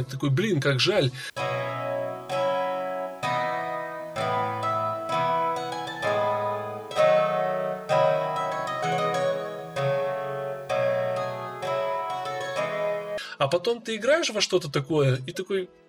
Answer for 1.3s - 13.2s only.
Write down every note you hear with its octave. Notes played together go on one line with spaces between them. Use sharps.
B2 F#3 C#4 E4
F#3 C#4 E4
E3 B3 D#4 D#5
A2 E3 B3
E5
E3 B3 E4
F#5
G#5
A5
A2 G#3 B3 G#5
E5
D#3 F#3 A3 D#4 F#5
D#3 F#3 C#4 E4
E5
C#5
D#5
E3 G#3 F#5
C#5
D#5
C#5
C#3 F#3 A3
B2 F#3 A3
G#4
F#3 A3 E4
F#4
A4
C#5
E3 G#3 D#4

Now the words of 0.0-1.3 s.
Ты такой, блин, как жаль.